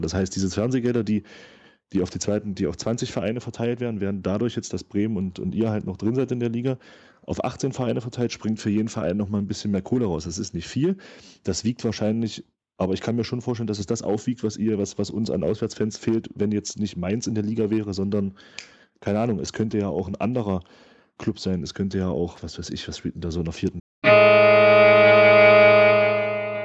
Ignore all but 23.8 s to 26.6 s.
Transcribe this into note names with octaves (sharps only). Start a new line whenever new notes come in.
A2 G#3